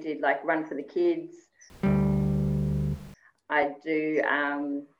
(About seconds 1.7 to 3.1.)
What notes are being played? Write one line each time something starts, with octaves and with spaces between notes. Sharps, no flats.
D2 G3